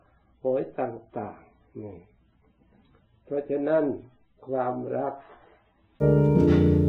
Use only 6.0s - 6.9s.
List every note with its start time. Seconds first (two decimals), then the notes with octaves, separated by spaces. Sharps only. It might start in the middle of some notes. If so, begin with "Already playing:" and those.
Already playing: D2 D3 G#3 A#4 D5
6.35 F2 D3 F3 G#3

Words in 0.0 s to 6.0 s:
โหยต่างๆนี่เพราะฉะนั้นความรัก